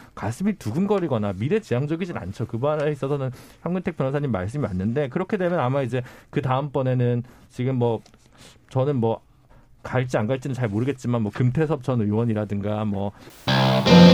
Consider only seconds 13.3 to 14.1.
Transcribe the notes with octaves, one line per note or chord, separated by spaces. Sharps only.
C2
F#1 D#2 F3 C4 B4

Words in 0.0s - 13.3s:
가슴이 두근거리거나 미래지향적이진 않죠. 그 부분에 있어서는 황근택 변호사님 말씀이 맞는데 그렇게 되면 아마 이제 그 다음번에는 지금 뭐 저는 뭐 갈지 안 갈지는 잘 모르겠지만 뭐 금태섭 전 의원이라든가 뭐,